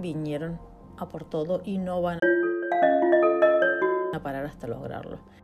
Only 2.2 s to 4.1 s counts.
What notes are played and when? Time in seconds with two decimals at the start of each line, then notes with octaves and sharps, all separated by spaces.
2.22 F4 C#5
2.43 A4
2.63 C#5
2.72 F5
2.82 C#4 D#5
3.02 F4
3.12 D#5
3.23 A4
3.42 A#4 D#5
3.62 C#5
3.82 F#4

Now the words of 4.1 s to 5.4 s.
a parar hasta lograrlo.